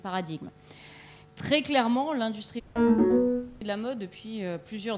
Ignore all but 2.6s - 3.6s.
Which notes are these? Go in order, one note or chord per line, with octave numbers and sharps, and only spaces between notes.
A#3
A3
F#3
B3